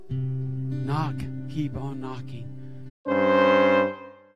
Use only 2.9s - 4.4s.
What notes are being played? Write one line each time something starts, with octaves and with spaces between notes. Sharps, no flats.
G2 C#4 C5